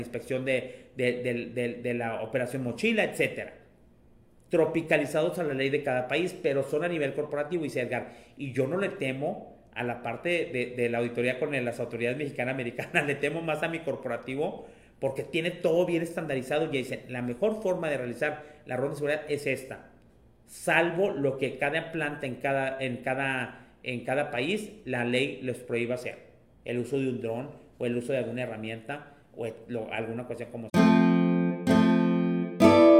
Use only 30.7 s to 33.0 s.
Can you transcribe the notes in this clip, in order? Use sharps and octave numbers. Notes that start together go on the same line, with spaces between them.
F3 A3 C4
F3 A3 C4
B3 E4 A4 D5